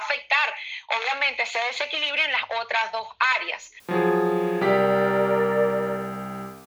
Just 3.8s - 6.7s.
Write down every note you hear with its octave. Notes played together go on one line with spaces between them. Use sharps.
F3 F#3 G#4
C2 G4 A#4 D5 B6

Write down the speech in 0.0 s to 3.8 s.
afectar, obviamente, ese desequilibrio en las otras dos áreas.